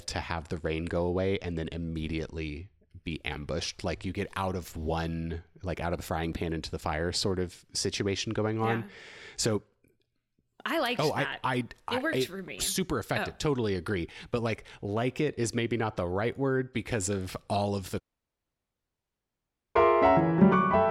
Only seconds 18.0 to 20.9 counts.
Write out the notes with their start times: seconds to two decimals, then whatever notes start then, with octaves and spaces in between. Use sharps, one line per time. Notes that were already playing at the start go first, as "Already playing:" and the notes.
19.75 F4 G#4 A#4 E5 C6 D6
20.02 C#4 E5 F#5 A#5
20.17 E3
20.38 F#3 G3
20.52 C#6 D6 F#6
20.71 A4 E5 G5 B5